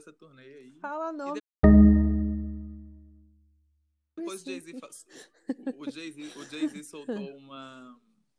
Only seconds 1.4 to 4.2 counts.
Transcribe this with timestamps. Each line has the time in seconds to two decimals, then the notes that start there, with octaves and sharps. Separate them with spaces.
1.63 D2 G#3 D#4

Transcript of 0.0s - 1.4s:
essa turnê aí. Fala e nome,